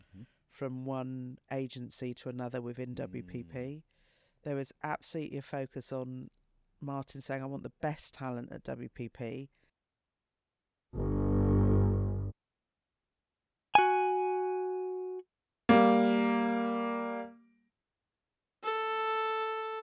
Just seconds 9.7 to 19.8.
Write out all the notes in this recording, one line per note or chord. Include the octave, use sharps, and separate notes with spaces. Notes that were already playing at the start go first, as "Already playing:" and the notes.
G1
F#4 G#5
G3 A#3
A4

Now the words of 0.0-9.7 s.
Mhm. from one agency to another within WPP. There was absolutely a focus on Martin saying, I want the best talent at WPP.